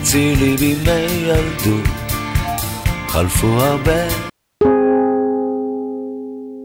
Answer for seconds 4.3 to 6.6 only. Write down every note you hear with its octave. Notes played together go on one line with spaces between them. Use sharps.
C4 G#4